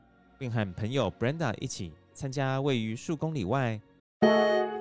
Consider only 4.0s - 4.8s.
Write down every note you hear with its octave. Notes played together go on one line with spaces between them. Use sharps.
A3 F#4 G#4 D#5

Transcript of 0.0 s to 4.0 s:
并和朋友 Brenda 一起参加位于数公里外